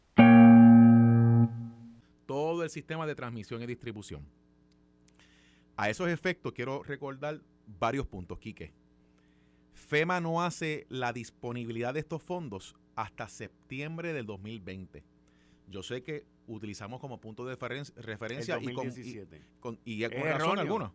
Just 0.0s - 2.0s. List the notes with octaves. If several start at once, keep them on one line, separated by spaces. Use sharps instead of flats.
A#2 A#3 C#5 G5